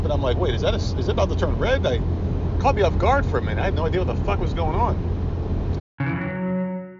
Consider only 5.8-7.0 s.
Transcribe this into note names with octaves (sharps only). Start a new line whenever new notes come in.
C#3
E3
F2
F#3